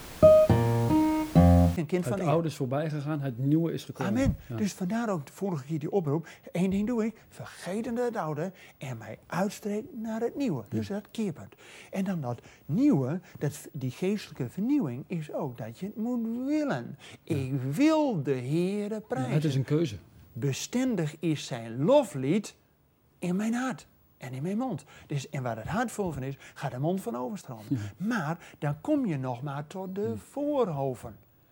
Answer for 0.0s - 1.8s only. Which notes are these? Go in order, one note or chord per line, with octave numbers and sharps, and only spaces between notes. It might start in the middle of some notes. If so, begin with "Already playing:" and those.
D#5
A#2
D#4
F2